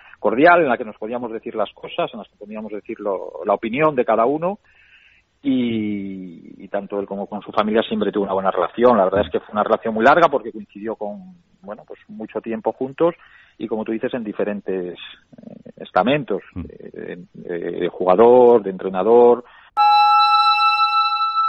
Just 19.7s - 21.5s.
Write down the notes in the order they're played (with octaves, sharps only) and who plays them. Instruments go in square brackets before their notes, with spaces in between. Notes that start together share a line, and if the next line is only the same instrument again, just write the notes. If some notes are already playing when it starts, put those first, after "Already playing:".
[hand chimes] G#5 [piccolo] E6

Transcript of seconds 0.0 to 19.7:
cordial, en la que nos podíamos decir las cosas, en las que podíamos decir la opinión de cada uno. Y, tanto él como con su familia siempre tuvo una buena relación. La verdad es que fue una relación muy larga porque coincidió con, bueno, pues mucho tiempo juntos y como tú dices, en diferentes eh, estamentos, mm. eh, de jugador, de entrenador,